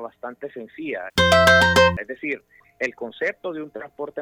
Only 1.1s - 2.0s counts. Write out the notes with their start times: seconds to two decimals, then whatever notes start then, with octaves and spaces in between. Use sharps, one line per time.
1.18 F2 C5
1.32 E5
1.47 C5
1.61 A#5
1.76 C5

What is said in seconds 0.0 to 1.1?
bastante sencilla.